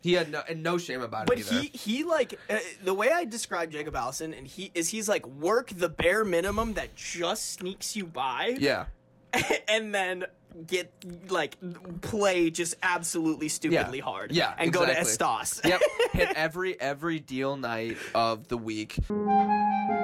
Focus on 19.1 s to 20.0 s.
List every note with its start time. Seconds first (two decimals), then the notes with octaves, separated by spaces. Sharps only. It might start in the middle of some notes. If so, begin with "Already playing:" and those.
Already playing: G#3
19.26 G5
19.47 G#5
19.68 G5
19.88 G#3 F5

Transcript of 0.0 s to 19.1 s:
He had no, and no shame about But it But he he like uh, the way I describe Jacob Allison and he is he's like work the bare minimum that just sneaks you by. yeah, and then get like play just absolutely stupidly Yeah. hard. Yeah, and go to exactly. Es Tas. yep. Hit every every deal night of the week.